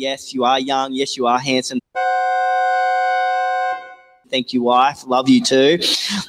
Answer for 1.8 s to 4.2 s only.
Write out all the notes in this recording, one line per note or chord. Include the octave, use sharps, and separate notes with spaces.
C5 F#5